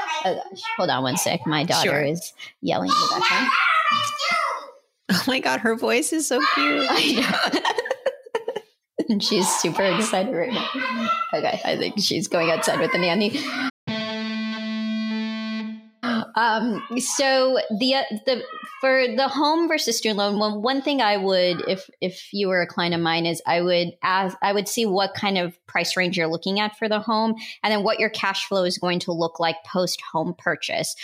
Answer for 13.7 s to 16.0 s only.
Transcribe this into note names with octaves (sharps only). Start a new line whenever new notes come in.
A3 E5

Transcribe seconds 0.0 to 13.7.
uh, hold on one sec, my daughter sure. is yelling in the background. Oh my god, her voice is so cute. and she's super excited right now. Okay, I think she's going outside with the nanny.